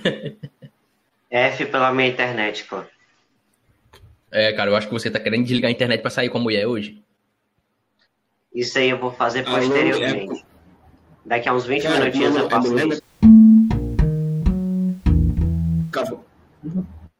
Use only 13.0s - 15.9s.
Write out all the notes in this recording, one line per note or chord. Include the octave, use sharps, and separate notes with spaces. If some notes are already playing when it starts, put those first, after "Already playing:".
A3 B3
A#1
D#3
F#3
A#1 E2
E2 E3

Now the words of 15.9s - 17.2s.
cavalo.